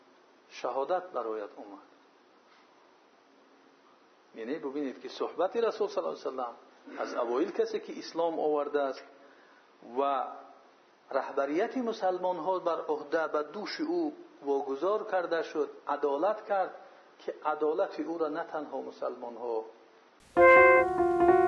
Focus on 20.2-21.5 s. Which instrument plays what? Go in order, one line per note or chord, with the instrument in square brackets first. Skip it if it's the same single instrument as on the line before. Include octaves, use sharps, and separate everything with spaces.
[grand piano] F4 [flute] C5
[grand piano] F#4
F#4
F4
F4
F#4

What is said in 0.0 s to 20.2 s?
شهادت برایت اومد. یعنی ببینید که صحبت رسول صلی الله علیه از اوایل کسی که اسلام آورده است و رهبریت مسلمان ها بر عهده به دوش او واگذار کرده شد عدالت کرد که عدالت او را نه تنها مسلمان ها